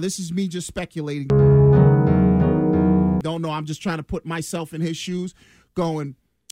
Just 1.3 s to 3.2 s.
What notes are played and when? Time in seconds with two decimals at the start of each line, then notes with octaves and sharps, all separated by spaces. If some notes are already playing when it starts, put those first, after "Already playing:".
Already playing: C#2 C#3 G#3
1.39 E2
1.73 D#3 F#3 B3
2.06 E2
2.40 D#3 F#3 B3
2.73 E2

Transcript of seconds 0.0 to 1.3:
This is me just speculating.